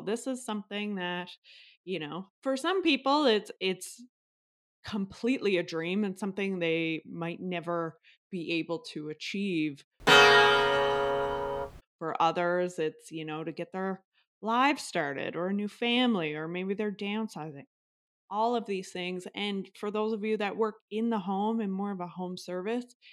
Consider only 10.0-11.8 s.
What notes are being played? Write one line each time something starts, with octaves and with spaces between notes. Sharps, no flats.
C#3 A#3 B3